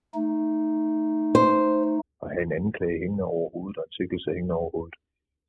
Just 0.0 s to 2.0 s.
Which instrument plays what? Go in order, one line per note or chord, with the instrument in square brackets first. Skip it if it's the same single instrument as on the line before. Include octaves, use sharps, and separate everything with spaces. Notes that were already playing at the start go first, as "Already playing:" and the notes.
[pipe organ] A3 D#4
[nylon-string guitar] C5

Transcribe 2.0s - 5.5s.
at have en anden klage hængende over hovedet og en sikkelse hængende over hovedet.